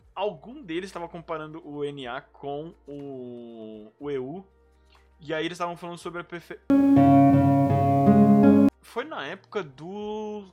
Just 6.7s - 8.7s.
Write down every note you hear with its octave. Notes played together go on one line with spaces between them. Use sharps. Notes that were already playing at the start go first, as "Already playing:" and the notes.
Already playing: C#4
C#3
C#3
C#3
G#3
C#4